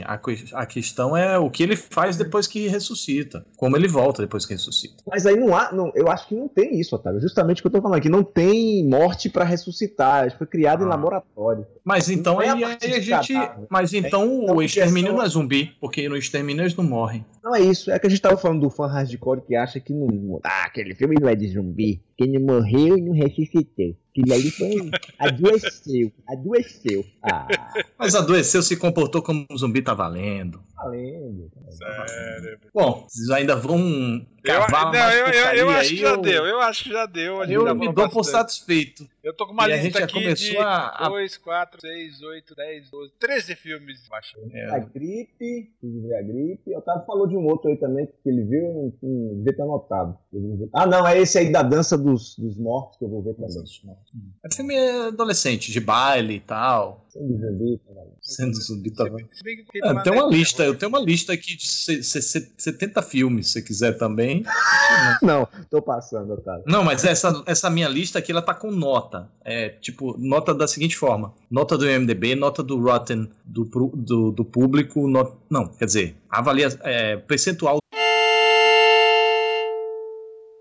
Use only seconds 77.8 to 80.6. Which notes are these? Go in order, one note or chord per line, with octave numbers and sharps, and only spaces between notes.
A4 F5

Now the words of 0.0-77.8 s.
a, a, questão é o que ele faz depois que ressuscita, como ele volta depois que ressuscita. Mas aí não há, não, eu acho que não tem isso, Otávio. Justamente o que eu tô falando aqui, não tem morte para ressuscitar, foi criado ah. em laboratório. Mas então aí, a, a gente, mas então é, o extermínio não é zumbi, porque no extermínio eles não morrem. Não é isso, é que a gente tava falando do fã hardcore que acha que não, ah, aquele filme não é de zumbi, que não morreu e não ressuscitou. Aquilo ali foi. adoeceu. Adoeceu. Ah. Mas adoeceu, se comportou como um zumbi, tá valendo. Valendo. Sério. Bom, vocês ainda vão cavar eu, não, eu, eu, eu acho que já eu... deu. Eu acho que já deu. Eu me dou por satisfeito. Eu tô com uma e lista aqui de a... 2, 4, 6, 8, 10, 12, 13 filmes. É. A gripe, a gripe. O Otávio falou de um outro aí também que ele viu e não devia ter anotado. Ah, não, é esse aí da dança dos, dos mortos que eu vou ver também. É filme adolescente, de baile e tal. Sendo zumbi, Sendo zumbi tá é, tem uma lista, eu tenho uma lista aqui de 70 filmes, se você quiser também. Não, tô passando, Otávio. Não, mas essa, essa minha lista aqui, ela tá com nota. É, tipo, nota da seguinte forma: nota do IMDB, nota do Rotten do, do, do público, not, não, quer dizer, avalia é, percentual